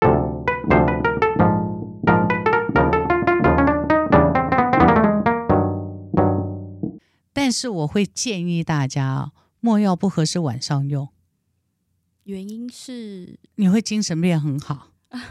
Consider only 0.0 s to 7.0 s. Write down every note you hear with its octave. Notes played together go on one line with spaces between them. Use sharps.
D2 C3 F3 A4
B4
D2 C3 F3 C5
B4
A#4
A4
A#1 G#2 F3
A#1 G#2 F3 A#4
B4
A4
A#4
D#2 C#3 F3 A#4
A4
F4
F4
D#2 C#3 F3 F4
C#4
D4
D#4
E2 C#3 E3 G3 D4
C4
C4
B3
C4
E2 C#3 E3 G3 B3
A#3
A3
G#3
A#3
G2 D#3 F#3
G2 D#3 F#3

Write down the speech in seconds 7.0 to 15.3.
但是我会建议大家啊，没药不合适晚上用。原因是你会精神变很好，